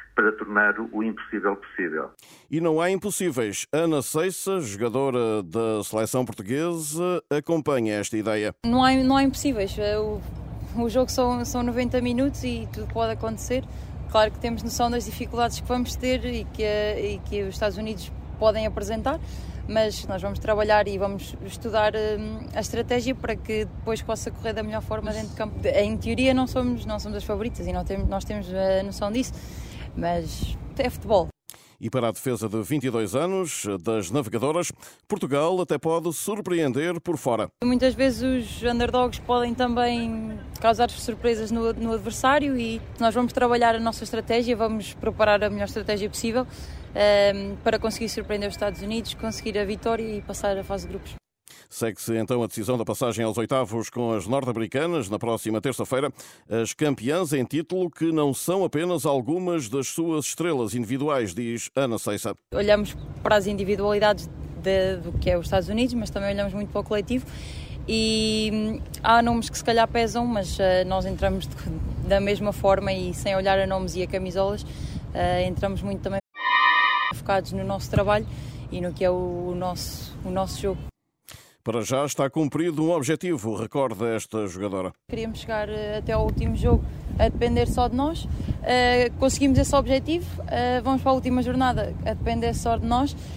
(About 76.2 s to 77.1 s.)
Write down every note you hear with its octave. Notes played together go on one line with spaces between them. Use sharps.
B5 C6 D6 D#6 A6 A#6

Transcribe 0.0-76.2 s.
para tornar o impossível possível. E não há impossíveis. Ana Seissa, jogadora da seleção portuguesa, acompanha esta ideia. Não há, não há impossíveis. É, o, o jogo são, são 90 minutos e tudo pode acontecer. Claro que temos noção das dificuldades que vamos ter e que, e que os Estados Unidos podem apresentar, mas nós vamos trabalhar e vamos estudar hum, a estratégia para que depois possa correr da melhor forma dentro de campo. Em teoria não somos, não somos as favoritas e nós temos, nós temos a noção disso mas é futebol. E para a defesa de 22 anos das navegadoras, Portugal até pode surpreender por fora. Muitas vezes os underdogs podem também causar surpresas no, no adversário e nós vamos trabalhar a nossa estratégia, vamos preparar a melhor estratégia possível um, ehm, para conseguir surpreender os Estados Unidos, conseguir a vitória e passar a fase de grupos. Segue-se então a decisão da passagem aos oitavos com as norte-americanas na próxima terça-feira. As campeãs em título que não são apenas algumas das suas estrelas individuais, diz Ana Seissa. Olhamos para as individualidades de, do que é os Estados Unidos, mas também olhamos muito para o coletivo. E hum, há nomes que se calhar pesam, mas uh, nós entramos de, da mesma forma e sem olhar a nomes e a camisolas, uh, entramos muito também